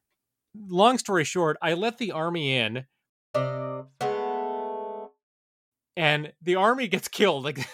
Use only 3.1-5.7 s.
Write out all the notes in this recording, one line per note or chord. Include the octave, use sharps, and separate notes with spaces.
C3 D5 D#5
G#3 A3 B3